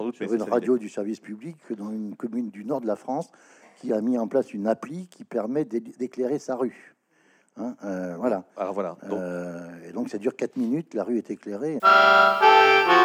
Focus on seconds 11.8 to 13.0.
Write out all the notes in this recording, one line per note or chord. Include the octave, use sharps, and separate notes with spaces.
G3 E5 F6
G4 A4
F3 F#4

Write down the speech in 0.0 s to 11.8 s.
une, une radio du service public que dans une commune du nord de la France, qui a mis en place une appli qui permet d'éclairer sa rue. Hein, euh, voilà. Alors voilà. Donc... Euh, et donc ça dure 4 minutes, la rue est éclairée.